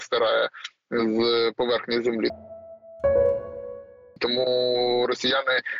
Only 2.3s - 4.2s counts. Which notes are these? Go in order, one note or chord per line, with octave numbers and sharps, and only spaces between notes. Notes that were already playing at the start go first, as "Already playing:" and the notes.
Already playing: E5
C#5
B4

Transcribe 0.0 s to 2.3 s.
стирає з поверхні землі.